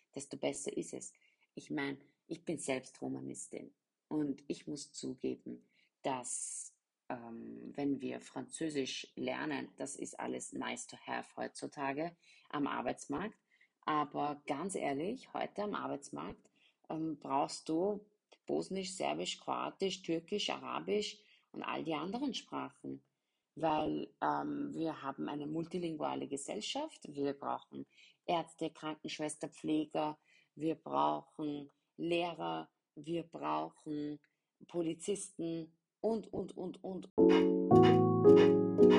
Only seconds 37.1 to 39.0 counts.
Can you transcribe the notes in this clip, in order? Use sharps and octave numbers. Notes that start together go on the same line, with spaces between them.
F#3 C#4 E4 A4
A2 E3 B3 E4 F#4
F#3 C#4 E4 G#4
F#3 B3 D#4 G#4